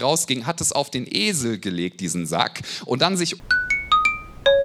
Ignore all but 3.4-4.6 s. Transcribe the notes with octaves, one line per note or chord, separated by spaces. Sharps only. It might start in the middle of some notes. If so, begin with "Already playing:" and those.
F#6
C#7
D#6
D7
C#5